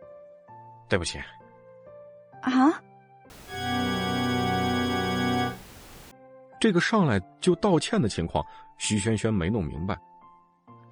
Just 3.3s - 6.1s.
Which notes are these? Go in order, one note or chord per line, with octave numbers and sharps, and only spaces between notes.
F#2 B2 G4 F#5 G#6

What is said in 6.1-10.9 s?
这个上来就道歉的情况。徐萱萱没弄明白。